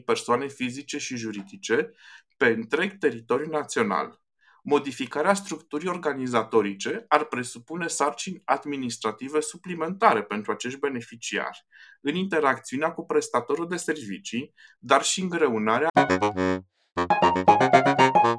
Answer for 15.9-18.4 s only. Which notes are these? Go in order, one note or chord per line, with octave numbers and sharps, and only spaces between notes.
C#3 F#5
F#2
G#2
F#2
F2
G#5
F2 A#5
F#2
G#2 G#5
C3 F#5
C3 F5
C#3 F#5
C3 A#5
G#5
A#2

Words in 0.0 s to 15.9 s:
persoane fizice și juridice pe întreg teritoriul național. Modificarea structurii organizatorice ar presupune sarcini administrative suplimentare pentru acești beneficiari, în interacțiunea cu prestatorul de servicii, dar și îngreunarea